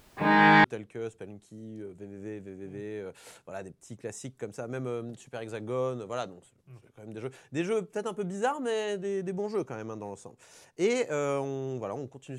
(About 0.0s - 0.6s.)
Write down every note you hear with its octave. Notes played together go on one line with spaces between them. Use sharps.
D#3 G#3 D#4